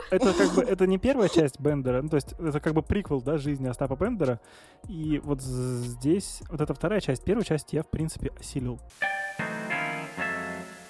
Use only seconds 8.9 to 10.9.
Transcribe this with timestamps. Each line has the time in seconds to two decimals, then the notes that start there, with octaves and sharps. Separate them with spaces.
9.02 D5 G5
9.39 E3 F#3 A3 C4 D#4 F#4
9.70 D#3 F3 A#3 C#4 E4 F4
10.17 F2 F#3 G#3 A4 E5